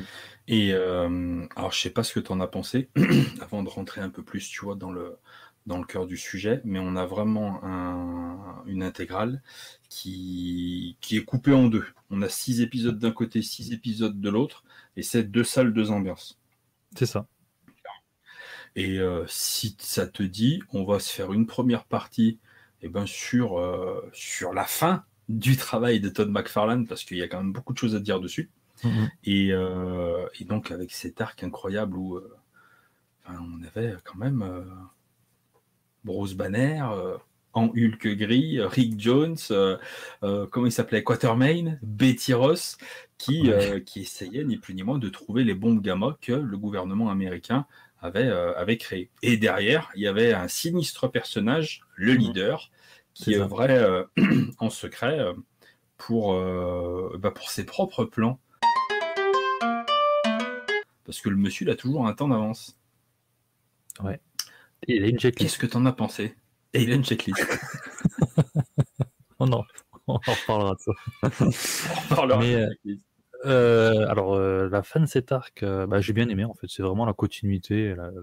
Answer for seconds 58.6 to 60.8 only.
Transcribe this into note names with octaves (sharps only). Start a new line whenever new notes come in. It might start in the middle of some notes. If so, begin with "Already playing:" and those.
A#5
C6
G#4
E4
G4
C5
A#3
D5
A3
B3
G#4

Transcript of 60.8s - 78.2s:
parce que le monsieur, il a toujours un temps d'avance. Ouais. Et il a une checklist. Qu'est-ce que t'en as pensé? Et il a une checklist. oh non, on en reparlera de ça. on reparlera Mais, de euh, euh, alors, euh, la fin de cet arc, bah, j'ai bien aimé en fait. C'est vraiment la continuité,